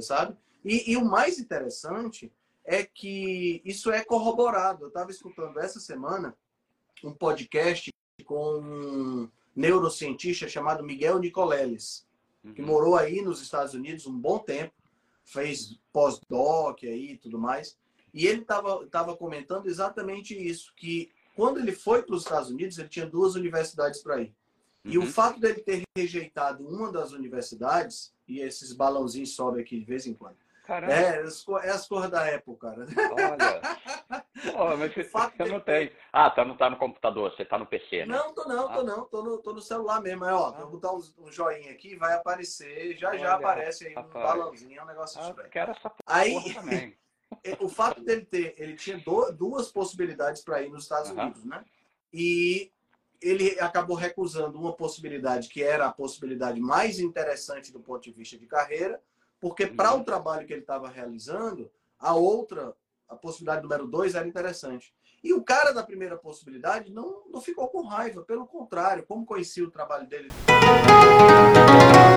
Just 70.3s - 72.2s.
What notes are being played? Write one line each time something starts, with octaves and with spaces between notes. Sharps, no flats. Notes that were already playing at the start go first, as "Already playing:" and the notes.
B2 B4
B3 A#4
B2 G#4
B2 G#4
G#3
D#4
B2
B2 D#4
B2 C#4
F4
B2 F#4